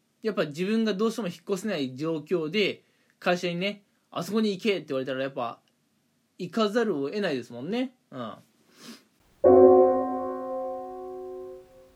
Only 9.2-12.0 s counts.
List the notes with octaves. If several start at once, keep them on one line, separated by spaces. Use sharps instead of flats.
C4 F#4 C5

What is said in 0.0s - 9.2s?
やっぱ自分がどうしても引っ越せない状況で会社にねあそこに行けって言われたらやっぱ行かざるを得ないですもんね。うん。